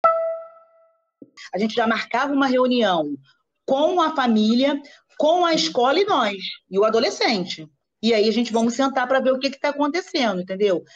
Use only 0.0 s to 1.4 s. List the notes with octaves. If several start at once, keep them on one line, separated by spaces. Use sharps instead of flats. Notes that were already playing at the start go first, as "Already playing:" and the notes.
E5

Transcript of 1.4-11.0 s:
A gente já marcava uma reunião com a família, com a escola e nós, e o adolescente. E aí a gente vamos sentar para ver o que está acontecendo, entendeu?